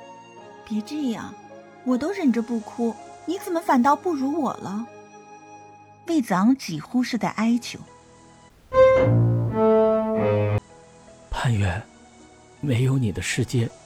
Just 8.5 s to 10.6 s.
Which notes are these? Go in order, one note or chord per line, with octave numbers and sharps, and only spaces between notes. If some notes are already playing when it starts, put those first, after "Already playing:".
C5
A#1
A3
G#2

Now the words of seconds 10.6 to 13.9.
：“潘月，没有你的世界